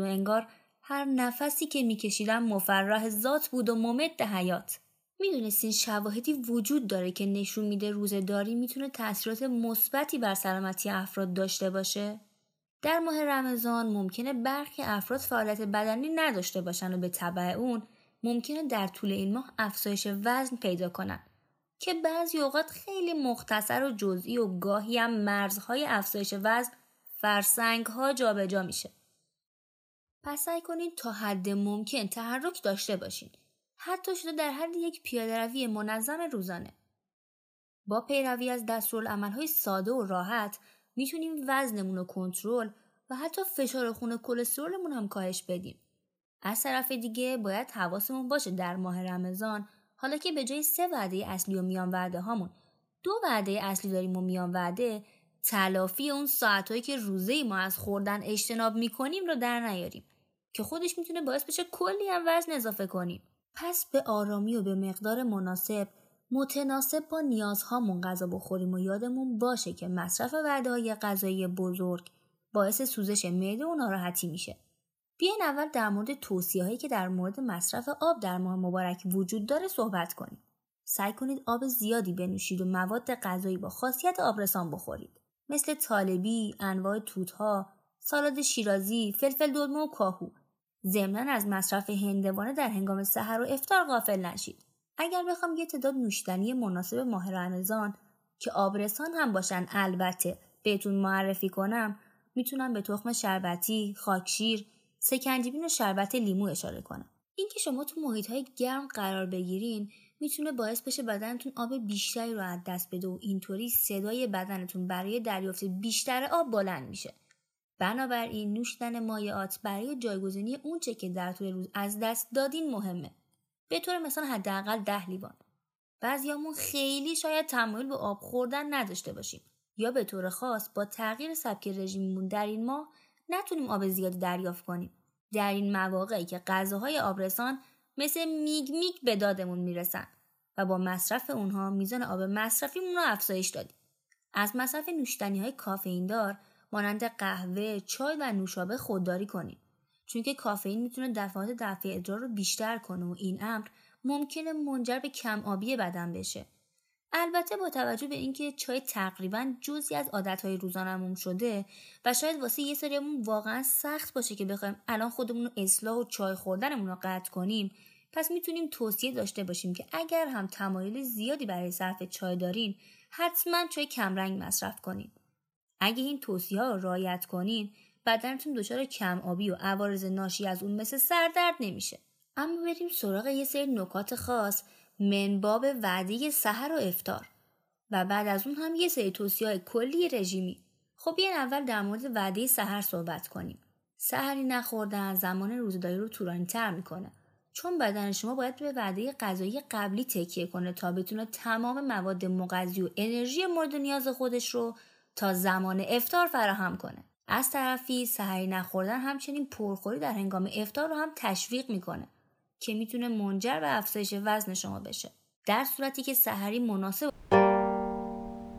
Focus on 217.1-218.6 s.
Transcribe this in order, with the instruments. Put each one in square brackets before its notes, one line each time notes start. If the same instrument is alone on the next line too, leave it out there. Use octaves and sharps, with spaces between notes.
[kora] G3 A#3 D5